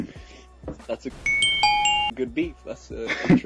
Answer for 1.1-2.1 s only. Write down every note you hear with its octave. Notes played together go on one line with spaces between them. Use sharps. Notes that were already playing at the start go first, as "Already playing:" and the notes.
C#7
G7
G#5
F7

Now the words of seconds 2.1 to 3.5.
good beef. That's a